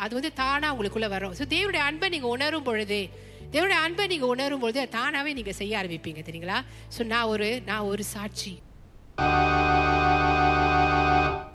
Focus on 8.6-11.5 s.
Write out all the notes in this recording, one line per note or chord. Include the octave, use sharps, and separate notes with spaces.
D2 F#4 G4 D#5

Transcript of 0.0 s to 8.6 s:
அது வந்து தானாக உங்களுக்குள்ளே வரும். ஸோ தேவனுடைய அன்பை நீங்கள் உணரும் பொழுது தேவனுடைய அன்பை நீங்கள் உணரும் பொழுது தானாகவே நீங்கள் செய்ய ஆரம்பிப்பீங்க தெரியுங்களா? ஸோ நான் ஒரு நான் ஒரு சாட்சி.